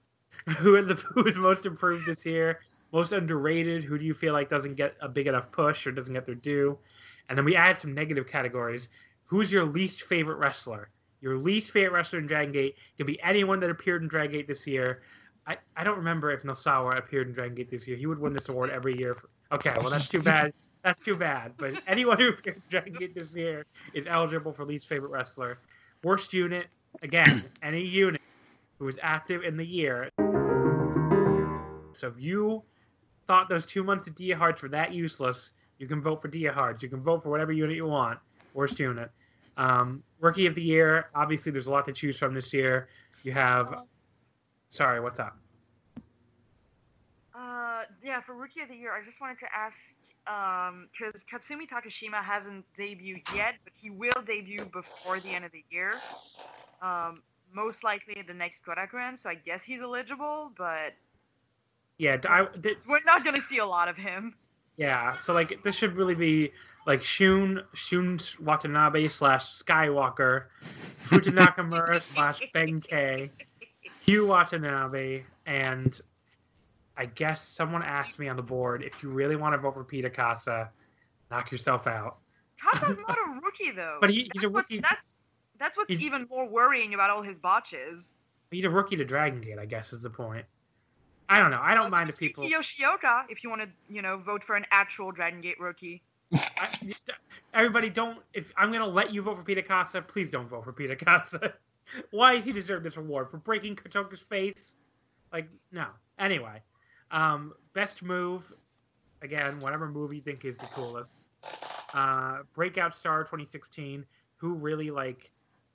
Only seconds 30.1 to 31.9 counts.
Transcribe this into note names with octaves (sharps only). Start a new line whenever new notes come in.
G#3 D#4 G4
C#2 F4 G#4
G#4
C3 G4 A#4
D#3
D#2
D#3
G3 F4 G#4
D#2